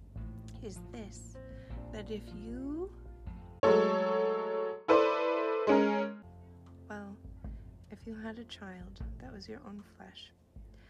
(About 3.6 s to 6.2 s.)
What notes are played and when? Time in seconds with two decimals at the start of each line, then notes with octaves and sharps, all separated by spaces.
3.63 F#3 G#3 A3 A4 C#5
4.88 E4 A4 B4 C5 D5 C6
5.67 G#3 C#4 A#4